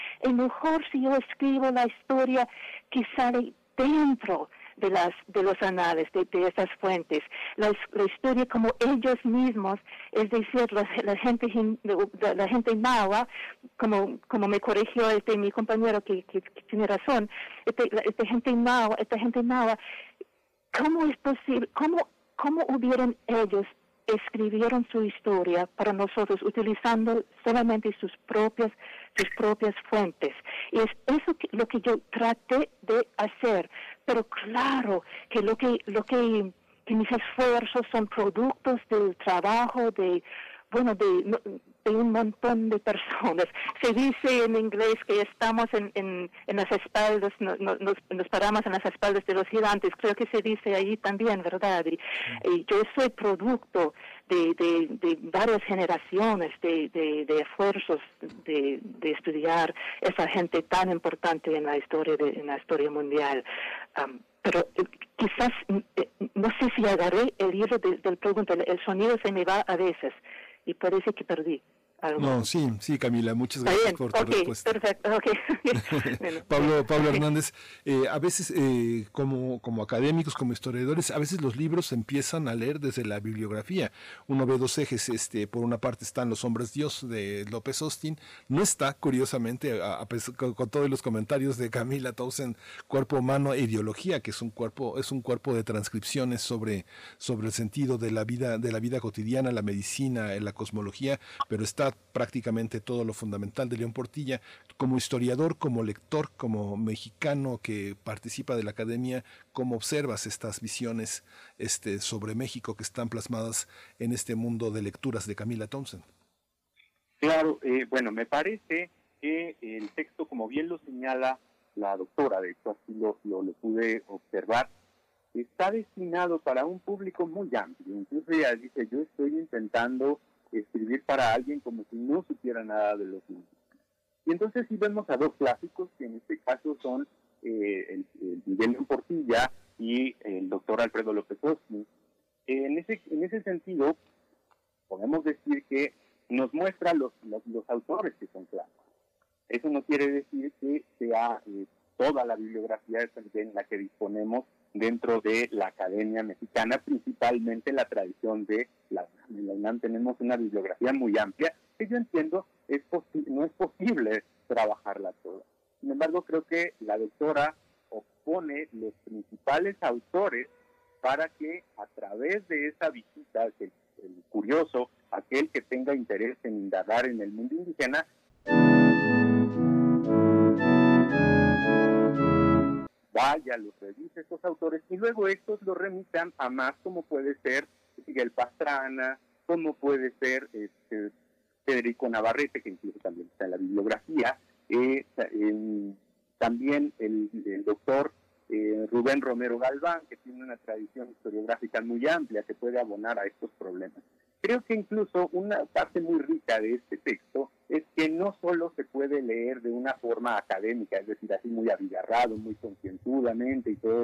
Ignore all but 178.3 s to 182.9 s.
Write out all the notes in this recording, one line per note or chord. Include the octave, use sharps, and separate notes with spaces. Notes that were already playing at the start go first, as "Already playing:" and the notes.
C#3 E3 G#3 B3 D4 A5
A2 G#3 B3
C#3 E3 B3
G#2 E3 A3 C#4 E4
C#3 F#3 B3 E4 A5
E2 C#3 G#3 D4 G#5
D3 A3 C#4 E4
E2 C#3 G#3 C#4 E4 E5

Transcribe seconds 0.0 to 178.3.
es mejor si yo escribo la historia que sale dentro de las de los anales de, de estas fuentes. La, historia como ellos mismos es decir la, la gente la gente nahua como como me corrigió este mi compañero que, que, tiene razón este, esta gente esta gente nahua cómo es posible cómo cómo hubieran ellos escribieron su historia para nosotros utilizando solamente sus propias sus propias fuentes. Y es eso que, lo que yo traté de hacer. Pero claro que lo que lo que, que mis esfuerzos son productos del trabajo de bueno de de un montón de personas. Se dice en inglés que estamos en, en, en las espaldas, no, no, nos, nos, paramos en las espaldas de los gigantes, creo que se dice ahí también, ¿verdad? Y, y yo soy producto de, de, de varias generaciones de, de, de esfuerzos de, de, estudiar esa gente tan importante en la historia, de, en la historia mundial. Um, pero eh, quizás, eh, no sé si agarré el hilo del, del pregunta, el sonido se me va a veces y parece que perdí. No, sí, sí, Camila, muchas gracias por tu okay, respuesta. Perfecto, okay. bueno, Pablo, Pablo Hernández, eh, a veces eh, como, como académicos, como historiadores, a veces los libros se empiezan a leer desde la bibliografía. Uno ve dos ejes, este, por una parte están Los Hombres Dios de López Austin, no está, curiosamente, a, a, con, con, todos los comentarios de Camila Tausen, Cuerpo Humano e Ideología, que es un cuerpo, es un cuerpo de transcripciones sobre, sobre el sentido de la vida, de la vida cotidiana, la medicina, la cosmología, pero está prácticamente todo lo fundamental de León Portilla. Como historiador, como lector, como mexicano que participa de la academia, ¿cómo observas estas visiones este, sobre México que están plasmadas en este mundo de lecturas de Camila Thompson? Claro, eh, bueno, me parece que el texto, como bien lo señala la doctora, de hecho así lo, lo, lo pude observar, está destinado para un público muy amplio. Incluso ella dice, yo estoy intentando escribir para alguien como si no supiera nada de los niños. Y entonces sí vemos a dos clásicos, que en este caso son eh, el, el Miguel Portilla y el doctor Alfredo López Osni. en, ese, en ese sentido, podemos decir que nos muestra los, los, los autores que son clásicos. Eso no quiere decir que sea eh, toda la bibliografía en la que disponemos dentro de la Academia Mexicana, principalmente la tradición de la UNAM. En la UNAM tenemos una bibliografía muy amplia que yo entiendo es no es posible trabajarla toda. Sin embargo, creo que la doctora opone los principales autores para que a través de esa visita, el, el curioso, aquel que tenga interés en indagar en el mundo indígena,